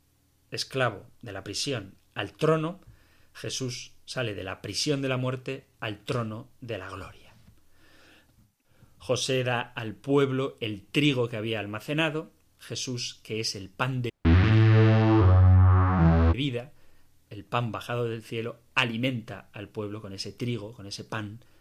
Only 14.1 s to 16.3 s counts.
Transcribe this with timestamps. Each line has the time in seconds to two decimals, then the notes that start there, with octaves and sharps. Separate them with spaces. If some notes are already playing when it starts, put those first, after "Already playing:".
14.25 E2
14.33 F#2
14.43 A2
15.21 F#2
15.98 E2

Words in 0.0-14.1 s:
esclavo de la prisión al trono, Jesús sale de la prisión de la muerte al trono de la gloria. José da al pueblo el trigo que había almacenado, Jesús, que es el pan de